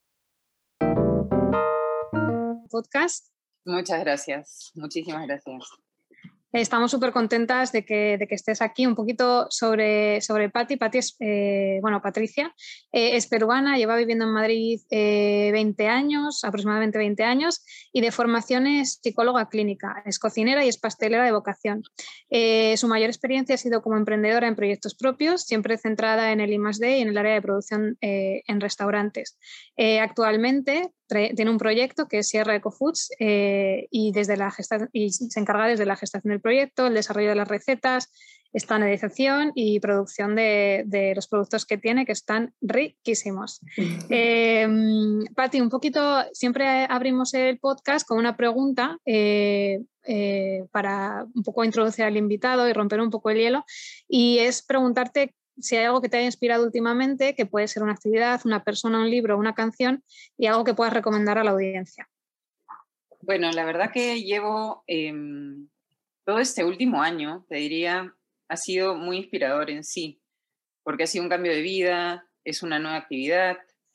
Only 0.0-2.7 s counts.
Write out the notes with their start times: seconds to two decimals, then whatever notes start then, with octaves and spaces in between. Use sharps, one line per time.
0.81 A#1 A#2 D#3 E5 G5
0.96 D#2 C#3 E3 G3 A3
1.31 E2 B2 G3 C4
1.52 A#4 D#5 A5 C6 D#6
2.13 A2 D#4 F6
2.28 A#3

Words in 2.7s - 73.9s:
podcast. Muchas gracias, muchísimas gracias. Estamos súper contentas de que, de que, estés aquí. Un poquito sobre, sobre Patti. Patti es, eh, bueno, Patricia, eh, es peruana, lleva viviendo en Madrid eh, 20 años, aproximadamente 20 años, y de formación es psicóloga clínica, es cocinera y es pastelera de vocación. Eh, su mayor experiencia ha sido como emprendedora en proyectos propios, siempre centrada en el I+.D. y en el área de producción en restaurantes. Actualmente tiene un proyecto que es Sierra Eco Foods eh, y, desde la y se encarga desde la gestación del proyecto, el desarrollo de las recetas, estandarización y producción de, de los productos que tiene, que están riquísimos. Eh, Patti, un poquito, siempre abrimos el podcast con una pregunta eh, eh, para un poco introducir al invitado y romper un poco el hielo, y es preguntarte si hay algo que te haya inspirado últimamente, que puede ser una actividad, una persona, un libro, una canción, y algo que puedas recomendar a la audiencia. Bueno, la verdad que llevo eh, todo este último año, te diría, ha sido muy inspirador en sí, porque ha sido un cambio de vida, es una nueva actividad,